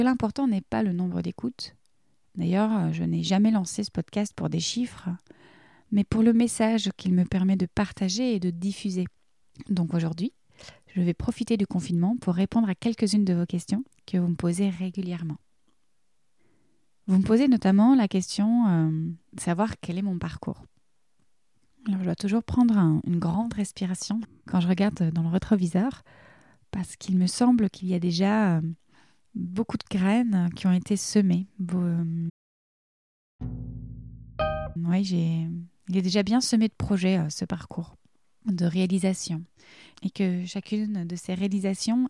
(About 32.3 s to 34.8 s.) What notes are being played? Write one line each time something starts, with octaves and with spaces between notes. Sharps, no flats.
A1 B2
F#1 D2 D#5 G5